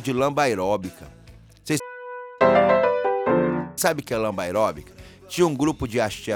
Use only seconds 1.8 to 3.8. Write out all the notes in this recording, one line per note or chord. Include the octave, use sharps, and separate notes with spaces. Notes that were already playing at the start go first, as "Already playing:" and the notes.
Already playing: B4
E2 B2 G3 C5 E5
D5 F5
C5 E5
B4 D5
G4 B4
E2 D3 F3 A4 C5